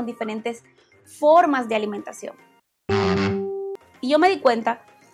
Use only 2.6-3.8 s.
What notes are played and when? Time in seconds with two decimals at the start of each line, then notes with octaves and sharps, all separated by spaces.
2.90 G#2 G4
3.03 F#2
3.16 G2